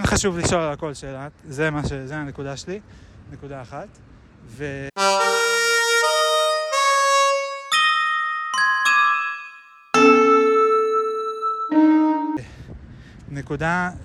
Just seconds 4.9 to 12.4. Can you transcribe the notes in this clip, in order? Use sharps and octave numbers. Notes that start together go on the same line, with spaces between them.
G3
A#4
D#5
C#5
D#6 E6 A#6 D#7 G7
C6 G#6
D6 E6 G#6 D#7 E7
B3 C#4 A4 E6
D4 D#4